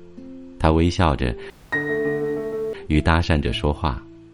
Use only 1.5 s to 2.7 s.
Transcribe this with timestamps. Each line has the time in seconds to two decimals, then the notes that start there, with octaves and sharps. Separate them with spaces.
1.72 D3 A#6
1.89 A3
2.05 D3
2.20 A3
2.36 A3
2.52 A3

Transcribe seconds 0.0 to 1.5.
他微笑着